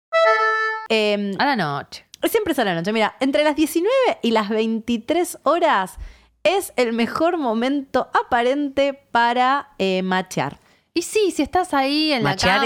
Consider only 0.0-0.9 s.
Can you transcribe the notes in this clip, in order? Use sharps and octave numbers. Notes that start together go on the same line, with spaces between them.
E5
A4
A4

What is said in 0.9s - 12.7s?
eh, A la noche. siempre es a la noche. Mira, entre las 19 y las 23 horas es el mejor momento aparente para eh, machear. Y sí, si estás ahí en Machear la cama.